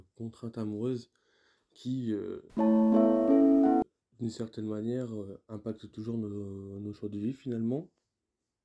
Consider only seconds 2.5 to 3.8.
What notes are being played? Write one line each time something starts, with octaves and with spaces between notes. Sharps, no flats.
A3 E4 C#5 A5
B3 E4 A4 C#5 E5
C#4 E4 A4 E5
B3 E4 A4 F#5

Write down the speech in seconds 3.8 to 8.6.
d'une certaine manière, impacte toujours nos, nos, choix de vie finalement.